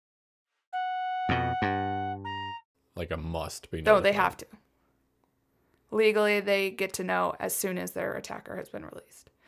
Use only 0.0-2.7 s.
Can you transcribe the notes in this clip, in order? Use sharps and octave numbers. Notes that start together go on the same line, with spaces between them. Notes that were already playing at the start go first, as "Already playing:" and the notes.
F#5
F2 B2
G2
A#5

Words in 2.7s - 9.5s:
like a must be. notified. No, they have to. Legally, they get to know as soon as their attacker has been released.